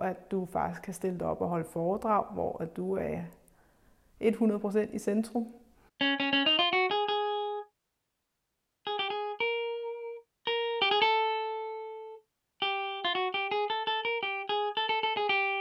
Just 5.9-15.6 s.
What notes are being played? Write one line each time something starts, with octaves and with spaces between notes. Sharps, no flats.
C#4
C#4
C#4
D#4
F4
F#4
G#4
G#4
G#4
G4
G#4
A#4
A#4
G4
G#4
A4
G4
F4
F#4
G4
G#4
A4
A4
A#4
G4
G#4
A4
A4
A4
G#4
G4